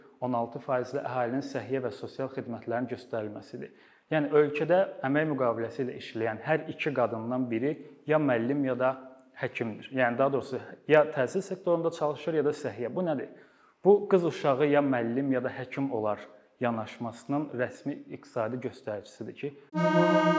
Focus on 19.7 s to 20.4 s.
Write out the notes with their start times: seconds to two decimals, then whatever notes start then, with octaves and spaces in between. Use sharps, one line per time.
19.75 F3 D#4
19.92 F3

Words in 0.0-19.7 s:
16%-li əhalinin səhiyyə və sosial xidmətlərin göstərilməsidir. Yəni ölkədə əmək müqaviləsi ilə işləyən hər iki qadından biri ya müəllim ya da həkimdir. Yəni daha doğrusu ya təhsil sektorunda çalışır, ya da səhiyyə. Bu nədir? Bu qız uşağı ya müəllim ya da həkim olar yanaşmasının rəsmi iqtisadi göstəricisidir ki,